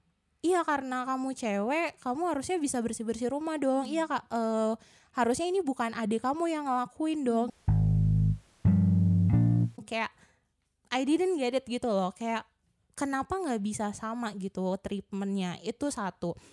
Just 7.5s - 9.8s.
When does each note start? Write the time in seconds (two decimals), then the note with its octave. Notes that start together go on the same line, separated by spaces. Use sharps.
7.68 G#1
8.65 G2 F3 G3
9.33 A#2 F3 D4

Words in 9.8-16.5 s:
Hmm. kayak I didn't get it gitu loh. Kayak kenapa nggak bisa sama gitu treatmentnya? Itu satu.